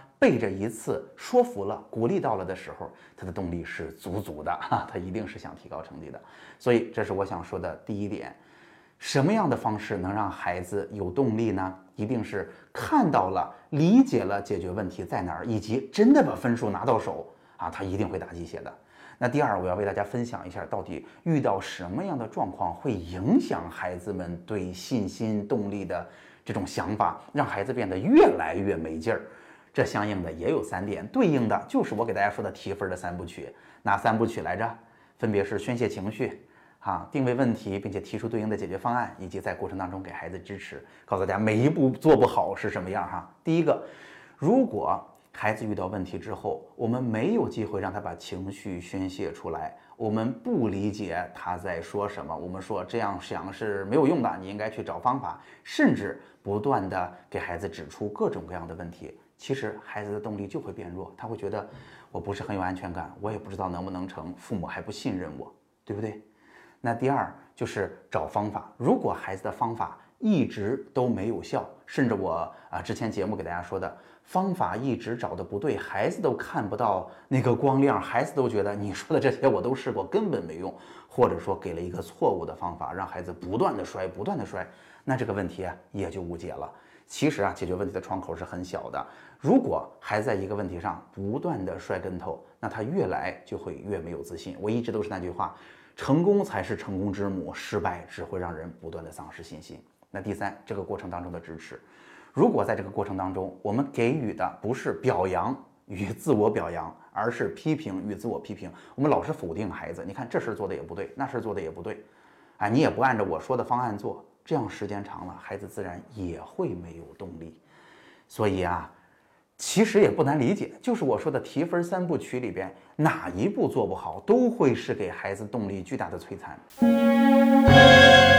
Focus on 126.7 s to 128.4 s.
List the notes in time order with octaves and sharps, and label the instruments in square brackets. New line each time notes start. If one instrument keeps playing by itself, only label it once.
[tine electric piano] A#3 [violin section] C#4
[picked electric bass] F#2 C#3 C4 [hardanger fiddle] C5 F#5 [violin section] C#5 F5 G#6